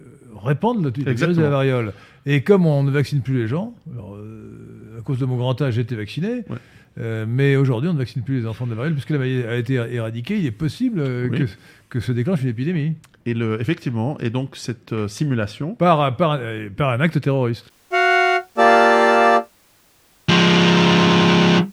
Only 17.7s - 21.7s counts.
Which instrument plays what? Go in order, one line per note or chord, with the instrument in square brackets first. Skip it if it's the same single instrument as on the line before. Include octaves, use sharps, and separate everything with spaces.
[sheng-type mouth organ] F#4 F5 F#5
A#3 F4 G4 D5 A5 E6
[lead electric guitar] F3 G#3